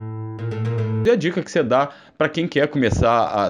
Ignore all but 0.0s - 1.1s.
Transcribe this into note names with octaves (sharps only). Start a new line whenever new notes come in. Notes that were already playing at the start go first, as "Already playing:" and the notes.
Already playing: A2
A#2
A2 A3
A#2 A#3
A2 A3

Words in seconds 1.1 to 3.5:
e a dica que você dá para quem quer começar a